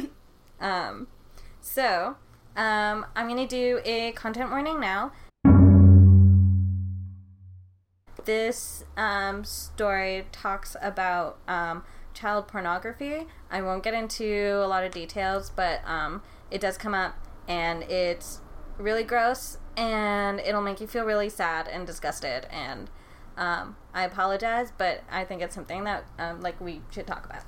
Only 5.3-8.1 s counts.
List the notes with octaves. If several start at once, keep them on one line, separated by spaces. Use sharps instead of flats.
F#2 G3 C#4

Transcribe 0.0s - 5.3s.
Um, so, um, I'm going to do a content warning now.